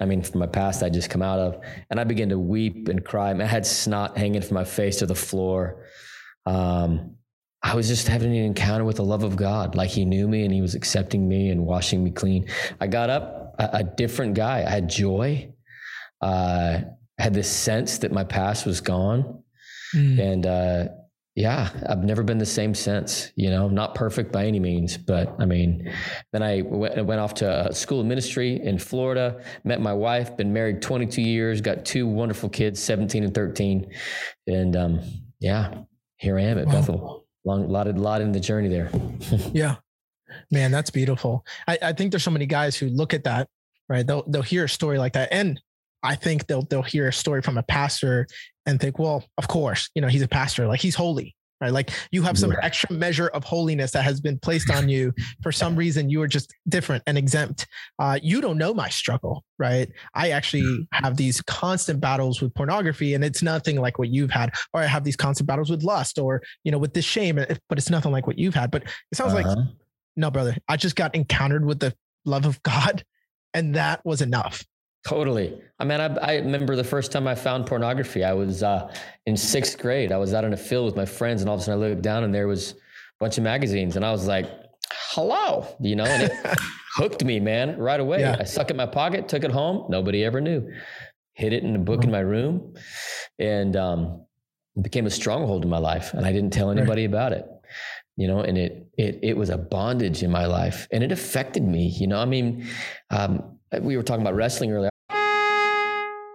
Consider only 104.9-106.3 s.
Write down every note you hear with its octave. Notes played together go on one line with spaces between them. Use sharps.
G#4